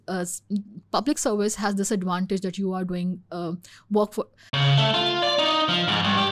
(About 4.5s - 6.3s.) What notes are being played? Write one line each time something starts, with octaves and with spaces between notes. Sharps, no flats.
C#3
A3
F4
D5
D#4
F3
G#2
G2
G4